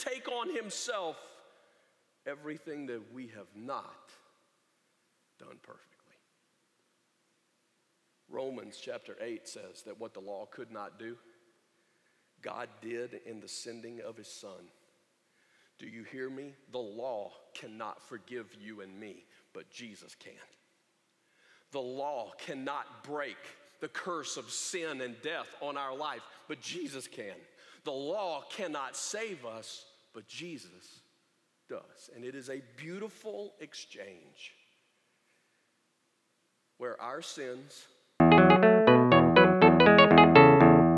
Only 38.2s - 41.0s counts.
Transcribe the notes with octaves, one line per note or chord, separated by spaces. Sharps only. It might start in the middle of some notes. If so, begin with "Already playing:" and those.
Already playing: E2
G#4
F#3
G#4
A3
B2 B4
E2 C#5
F#3 B4
E2 A4
B4
G#3
C#5
E2
G#4
C#3 A4
E2